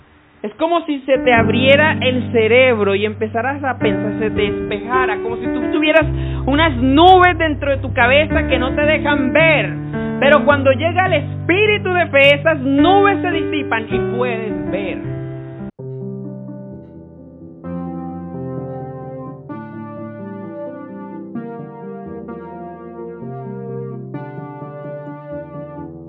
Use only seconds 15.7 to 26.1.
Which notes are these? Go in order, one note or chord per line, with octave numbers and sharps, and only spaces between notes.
C3
G3
D4
D4
E2
E2
C4
E2
F2 C4
E3
F2
C3
D3
D3
D3
D3
A2 D4
A2
A2
G3
E3
C4
G3
E3
D3 A#3
D3
G3
E2
F3 A#3
F3
F3
F3
C3
G3
C3
F4
D3 D4
D3
D3
D3
D3
E2
D3
E2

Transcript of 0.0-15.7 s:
Es como si se te abriera el cerebro y empezaras a pensar, se despejara, como si tú tuvieras unas nubes dentro de tu cabeza que no te dejan ver. Pero cuando llega el espíritu de fe, esas nubes se disipan y puedes ver.